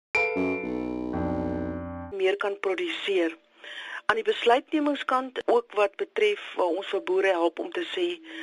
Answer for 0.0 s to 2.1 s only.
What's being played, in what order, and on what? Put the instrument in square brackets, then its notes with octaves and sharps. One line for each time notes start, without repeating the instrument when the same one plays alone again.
[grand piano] A4 B4 F5 [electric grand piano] D7
[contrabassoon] F#2
B1
[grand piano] F2 D4